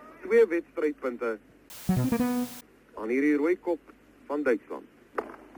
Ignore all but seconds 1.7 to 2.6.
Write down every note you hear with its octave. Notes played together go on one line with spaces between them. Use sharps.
F#3
B2
C4
A#3
B3